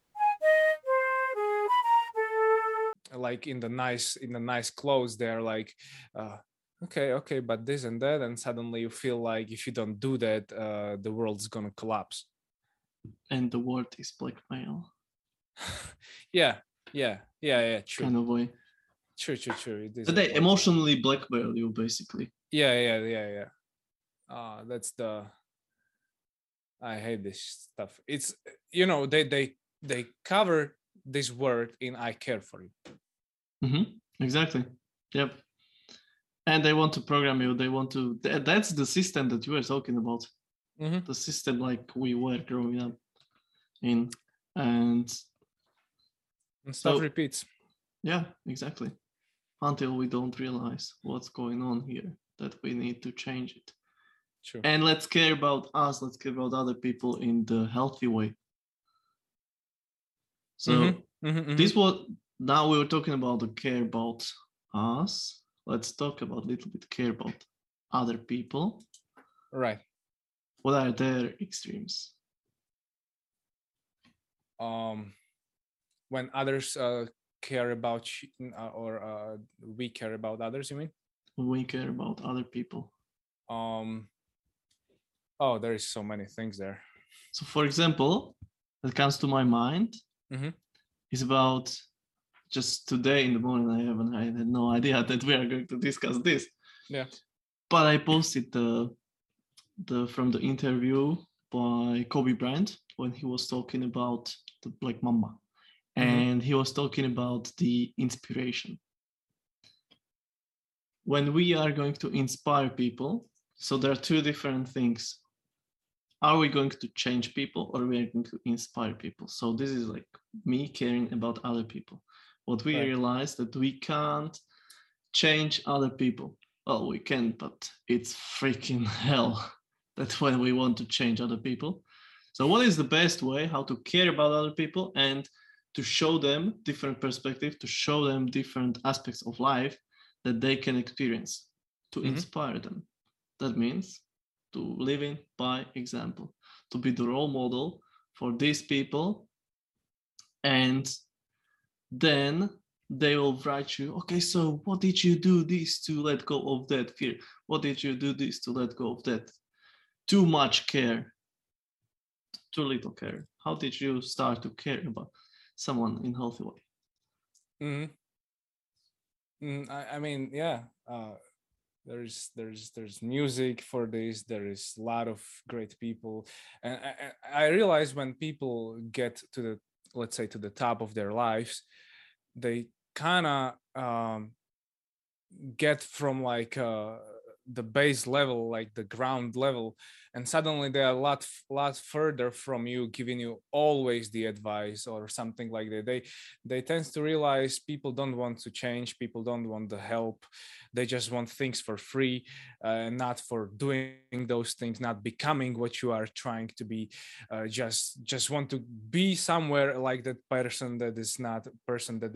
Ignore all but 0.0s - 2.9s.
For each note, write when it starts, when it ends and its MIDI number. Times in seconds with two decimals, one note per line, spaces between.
0.17 0.32 80
0.42 0.71 75
0.85 1.35 72
1.36 1.66 68
1.68 1.80 83
1.83 2.07 82
2.15 2.91 69